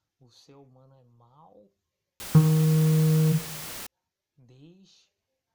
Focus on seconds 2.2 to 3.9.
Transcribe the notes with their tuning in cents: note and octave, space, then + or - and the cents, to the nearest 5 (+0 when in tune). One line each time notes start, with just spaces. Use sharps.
D#3 +15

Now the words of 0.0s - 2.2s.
o ser humano é mal